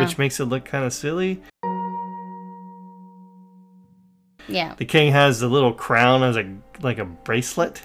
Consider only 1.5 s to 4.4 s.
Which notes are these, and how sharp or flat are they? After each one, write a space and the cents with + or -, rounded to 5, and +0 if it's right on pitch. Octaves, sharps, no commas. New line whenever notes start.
F#3 +0 A#4 +30 A#5 +20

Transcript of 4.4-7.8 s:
Yeah. The king has the little crown as a like a bracelet.